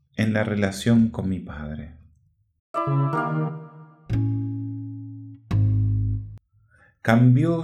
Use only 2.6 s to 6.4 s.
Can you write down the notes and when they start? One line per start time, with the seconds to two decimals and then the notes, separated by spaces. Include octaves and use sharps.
2.74 E4 D5 E5
2.87 C#3
3.13 D#3 A#3 G4 F5
4.10 A2 C#4
5.51 G#1